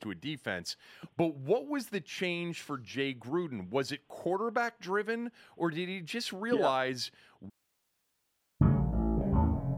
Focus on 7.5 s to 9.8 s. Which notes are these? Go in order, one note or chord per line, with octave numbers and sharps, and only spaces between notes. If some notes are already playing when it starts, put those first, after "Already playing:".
C#3 F#3 G3 A3
A#1
A1
C#3 G3
D#2 A2 C#4
F1 C#3